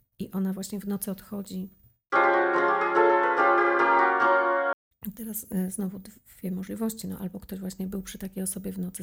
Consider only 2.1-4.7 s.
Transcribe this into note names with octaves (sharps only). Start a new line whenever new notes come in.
F3 G#3 C#4 G4
G4
F#4
F3 G#3 C#4 F4
G4
G#4
F3 G#3 C#4 F4 A4
A4
B4
F3 G#3 C#4 F4 G4
G4
A#3 C#4 F4 G4
F#4
A#3 C#4 F4 F#4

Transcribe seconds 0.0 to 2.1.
i ona właśnie w nocy odchodzi.